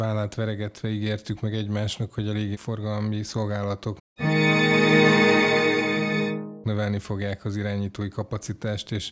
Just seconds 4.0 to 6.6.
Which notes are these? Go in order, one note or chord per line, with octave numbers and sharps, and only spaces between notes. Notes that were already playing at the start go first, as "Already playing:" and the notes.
A#2 D#3 G#3 D#6 A6 C#7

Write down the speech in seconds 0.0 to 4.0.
vállát veregetve ígértük meg egymásnak, hogy a légiforgalmi szolgálatok